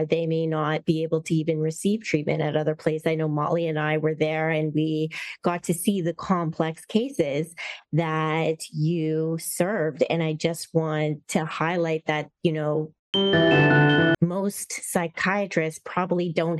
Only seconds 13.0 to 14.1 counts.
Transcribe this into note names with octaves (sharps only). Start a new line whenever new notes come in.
G3 G7
E3 A6
D3 E7
D3 F#6
G7
E3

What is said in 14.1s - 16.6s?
most psychiatrists probably don't